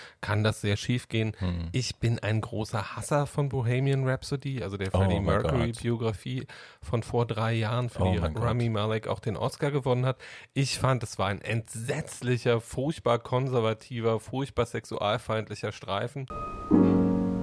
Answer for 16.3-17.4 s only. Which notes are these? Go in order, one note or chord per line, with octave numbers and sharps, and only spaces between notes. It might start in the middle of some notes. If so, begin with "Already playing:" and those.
Already playing: D#6
G#2 F#3 A#3 C#4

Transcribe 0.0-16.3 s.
kann das sehr schief gehen. Hm. Ich bin ein großer Hasser von Bohemian Rhapsody, also der Oh Freddie mein Mercury Gott. Biografie von vor drei Jahren, für Oh die. Rami Malek auch den Oscar gewonnen hat. Ich fand, es war ein entsetzlicher, furchtbar konservativer, furchtbar sexualfeindlicher Streifen.